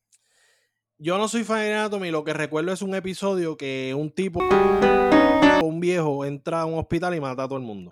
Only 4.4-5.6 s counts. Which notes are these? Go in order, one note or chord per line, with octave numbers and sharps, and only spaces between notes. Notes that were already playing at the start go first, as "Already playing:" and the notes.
Already playing: F#4
G3 G#3
G3 B3
C#4 D#4
F#3 D4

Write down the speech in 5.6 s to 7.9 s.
un viejo, entra a un hospital y mata a todo el mundo.